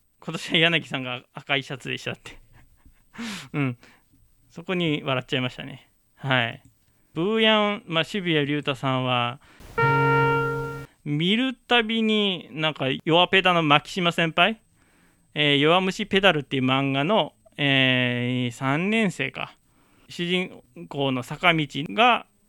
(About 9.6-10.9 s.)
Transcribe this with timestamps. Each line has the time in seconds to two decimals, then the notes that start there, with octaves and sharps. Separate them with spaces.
9.78 C#3 A#4